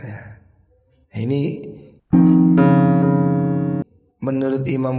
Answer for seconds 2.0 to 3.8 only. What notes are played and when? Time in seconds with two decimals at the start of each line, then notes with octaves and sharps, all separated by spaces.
2.13 D#3 F3 C4
2.57 C#3
3.02 C#3